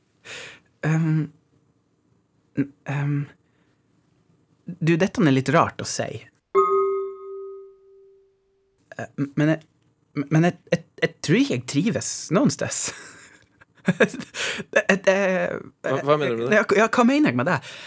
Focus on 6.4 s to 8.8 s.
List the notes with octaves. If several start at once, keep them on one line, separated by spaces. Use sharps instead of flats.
G4 D#6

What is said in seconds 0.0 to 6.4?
Um, um, du, dette er litt rart å si,